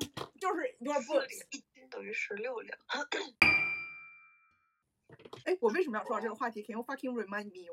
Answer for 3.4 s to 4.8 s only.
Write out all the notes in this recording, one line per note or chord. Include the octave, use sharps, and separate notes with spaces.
D7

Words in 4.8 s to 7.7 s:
哎，我为什么要说到这个话题？Can you fucking remind me？